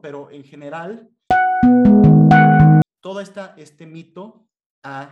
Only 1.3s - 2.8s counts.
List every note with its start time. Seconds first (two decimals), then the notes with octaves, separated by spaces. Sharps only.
1.31 F#5
1.63 B3
1.85 G#3
2.04 D#3
2.31 F#5
2.60 D#3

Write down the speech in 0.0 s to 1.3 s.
Pero en general,